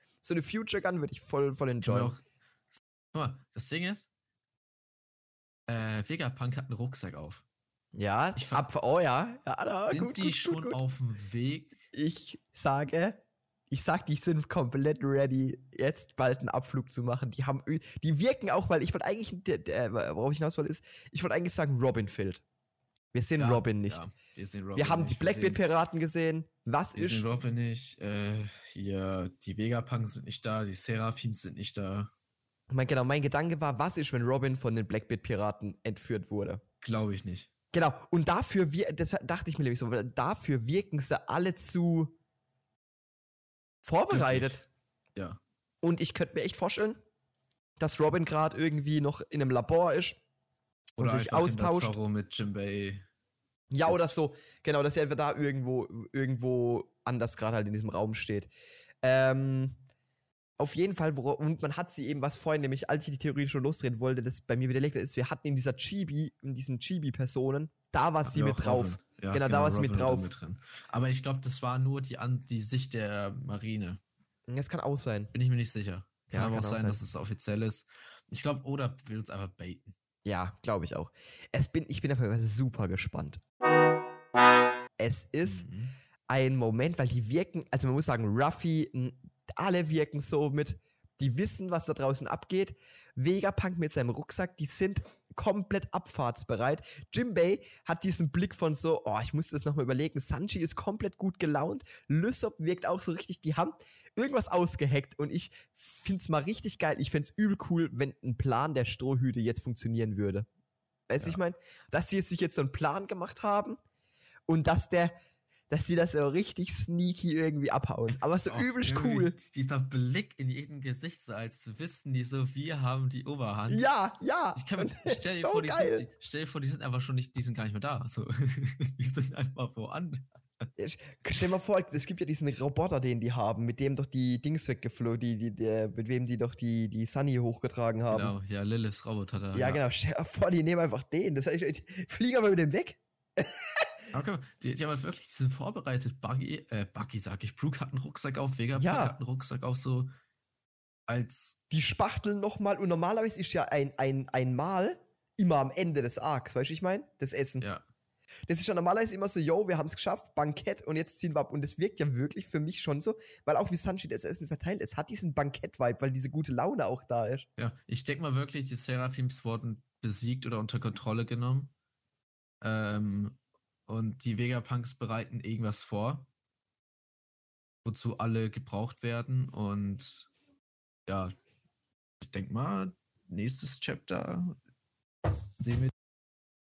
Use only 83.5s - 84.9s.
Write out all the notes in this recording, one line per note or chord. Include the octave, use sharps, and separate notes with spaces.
D#3 B3 D#4 F#4
B2 B3 D#4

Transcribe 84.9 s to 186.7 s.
Es ist Mhm. ein Moment, weil die wirken, also man muss sagen, Ruffy, alle wirken so mit, die wissen, was da draußen abgeht. Vegapunk mit seinem Rucksack, die sind komplett abfahrtsbereit. Jimbei hat diesen Blick von so, oh, ich muss das nochmal überlegen. Sanji ist komplett gut gelaunt. Lysop wirkt auch so richtig, die haben irgendwas ausgeheckt und ich find's mal richtig geil. Ich find's übel cool, wenn ein Plan der Strohhüte jetzt funktionieren würde. Weißt du, Ja. ich meine, dass sie sich jetzt so einen Plan gemacht haben und dass der, dass sie das so richtig sneaky irgendwie abhauen. Aber so Oh, übelst cool. Dieser Blick in jedem Gesicht, so als wissen die so, wir haben die Oberhand. Ja, ja. Ich kann mir, stell, dir so vor, die geil. sind, die, stell dir vor, die sind einfach schon nicht, die sind gar nicht mehr da. So. die sind einfach woanders. Ich- Stell dir mal vor, es gibt ja diesen Roboter, den die haben, mit dem doch die Dings weggeflogen, die, die, der, mit wem die doch die, die Sunny hochgetragen haben. Genau, ja, Liliths Roboter da. Ja, genau. Stell dir vor, die nehmen einfach den. Das heißt, fliegen aber mit dem weg. Aber die, die haben halt wirklich, die sind vorbereitet. Buggy, äh, Buggy sag ich, Brooke hat einen Rucksack auf, Vegapunk Ja. hat einen Rucksack auf, so als, Die spachteln nochmal und normalerweise ist ja ein, ein, ein Mal immer am Ende des Arcs, weißt du, ich meine? Das Essen. ja, Das ist ja normalerweise immer so, yo, wir haben es geschafft, Bankett und jetzt ziehen wir ab. Und es wirkt ja wirklich für mich schon so, weil auch wie Sanji das Essen verteilt, es hat diesen Bankett-Vibe, weil diese gute Laune auch da ist. ja. Ich denke mal wirklich, die Seraphims wurden besiegt oder unter Kontrolle genommen. Ähm, und die Vegapunks bereiten irgendwas vor, wozu alle gebraucht werden. Und ja, ich denke mal, nächstes Chapter sehen wir.